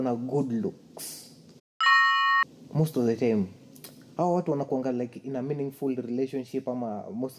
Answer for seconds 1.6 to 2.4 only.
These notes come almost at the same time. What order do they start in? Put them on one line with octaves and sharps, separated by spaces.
E6 A#6 C#6